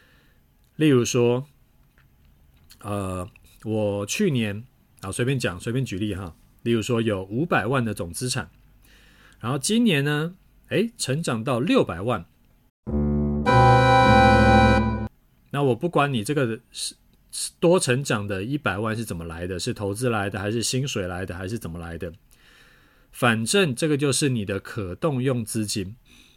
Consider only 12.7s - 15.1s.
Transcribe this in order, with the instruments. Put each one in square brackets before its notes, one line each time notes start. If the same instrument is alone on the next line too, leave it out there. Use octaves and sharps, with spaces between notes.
[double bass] D2
[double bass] C#2 B2 [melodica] C4 B4 G5
[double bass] C#2 A2